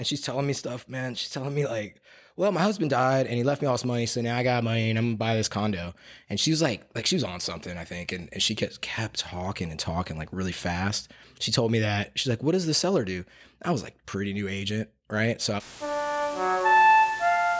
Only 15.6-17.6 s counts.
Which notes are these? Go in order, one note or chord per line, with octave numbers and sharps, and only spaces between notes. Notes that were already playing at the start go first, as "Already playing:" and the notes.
D4
F#3
A5
F5